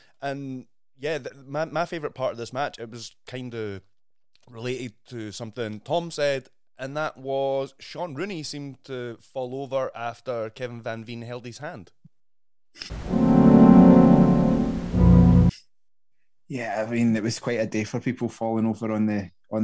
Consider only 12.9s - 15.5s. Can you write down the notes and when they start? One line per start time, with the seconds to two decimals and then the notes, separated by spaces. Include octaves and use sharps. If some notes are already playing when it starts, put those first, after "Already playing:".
13.05 D3 F3 F#3 A3 A#3 C4
14.93 B1 F#2 F3 B3